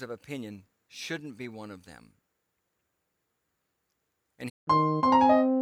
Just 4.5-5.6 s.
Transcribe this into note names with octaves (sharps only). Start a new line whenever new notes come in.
D#3 C6
C4 C6
A#5
G#5
D#5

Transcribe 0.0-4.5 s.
of opinion shouldn't be one of them. And